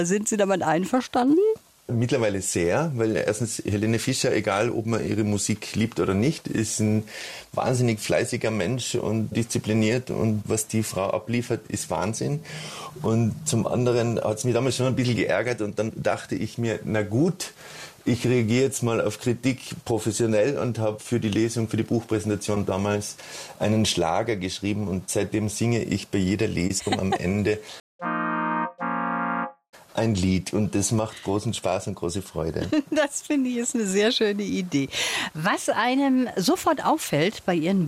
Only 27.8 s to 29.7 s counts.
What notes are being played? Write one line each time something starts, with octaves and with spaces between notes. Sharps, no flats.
F3 A#3 D#4
F3 A#3 C#4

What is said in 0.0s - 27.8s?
Sind Sie damit einverstanden? Mittlerweile sehr, weil erstens Helene Fischer, egal ob man ihre Musik liebt oder nicht, ist ein wahnsinnig fleißiger Mensch und diszipliniert und was die Frau abliefert, ist Wahnsinn. Und zum anderen hat es mich damals schon ein bisschen geärgert und dann dachte ich mir, na gut, ich reagiere jetzt mal auf Kritik professionell und habe für die Lesung, für die Buchpräsentation damals einen Schlager geschrieben und seitdem singe ich bei jeder Lesung am Ende